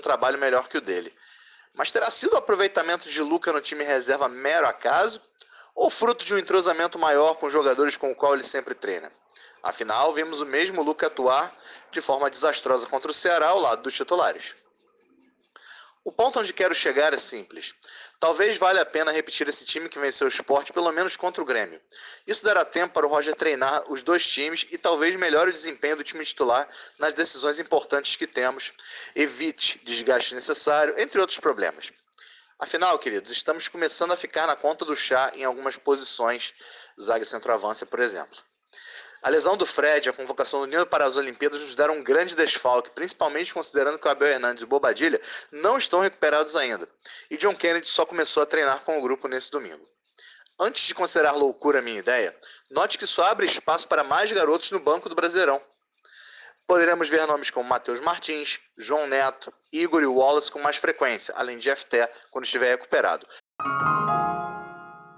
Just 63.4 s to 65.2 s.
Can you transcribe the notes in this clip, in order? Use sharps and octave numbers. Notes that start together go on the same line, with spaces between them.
D#6
C#3 C#6 F6
D#2 F6
C6 D#6
G#3
F5 G#5
F3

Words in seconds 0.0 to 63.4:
trabalho melhor que o dele. Mas terá sido o aproveitamento de Luca no time reserva mero acaso? Ou fruto de um entrosamento maior com os jogadores com o qual ele sempre treina? Afinal, vimos o mesmo Luca atuar de forma desastrosa contra o Ceará ao lado dos titulares. O ponto onde quero chegar é simples. Talvez valha a pena repetir esse time que venceu o esporte, pelo menos contra o Grêmio. Isso dará tempo para o Roger treinar os dois times e talvez melhore o desempenho do time titular nas decisões importantes que temos, evite desgaste necessário, entre outros problemas. Afinal, queridos, estamos começando a ficar na conta do chá em algumas posições, zaga centroavância, por exemplo. A lesão do Fred e a convocação do Nino para as Olimpíadas nos deram um grande desfalque, principalmente considerando que o Abel Hernandes e o Bobadilha não estão recuperados ainda. E John Kennedy só começou a treinar com o grupo nesse domingo. Antes de considerar loucura a minha ideia, note que só abre espaço para mais garotos no banco do Brasileirão. Poderemos ver nomes como Matheus Martins, João Neto, Igor e Wallace com mais frequência, além de FT quando estiver recuperado.